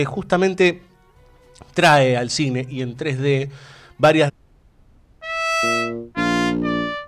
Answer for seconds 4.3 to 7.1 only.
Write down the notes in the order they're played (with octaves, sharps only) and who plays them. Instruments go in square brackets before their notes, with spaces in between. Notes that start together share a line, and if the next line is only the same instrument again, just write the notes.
[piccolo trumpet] E5
[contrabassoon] A#2
[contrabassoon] A#1 [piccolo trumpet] F4
[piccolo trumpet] D5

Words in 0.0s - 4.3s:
justamente trae al cine y en 3D varias